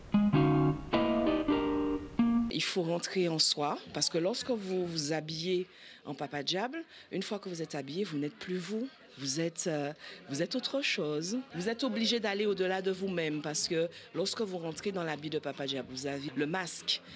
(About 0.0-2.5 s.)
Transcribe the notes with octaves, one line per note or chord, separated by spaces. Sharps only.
G#3
D3 C#4 D#4 F#4 F5
A3 A#3 E4 B4 D#5 F5
D#4 G4 D5 D#5
D4 G4 A#4
A#3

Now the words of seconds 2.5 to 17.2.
Il faut rentrer en soi parce que lorsque vous vous habillez en papa diable, une fois que vous êtes habillé, vous n'êtes plus vous. Vous êtes, euh, vous êtes autre chose. Vous êtes obligé d'aller au-delà de vous-même parce que lorsque vous rentrez dans l'habit de Papa Diable, vous avez le masque.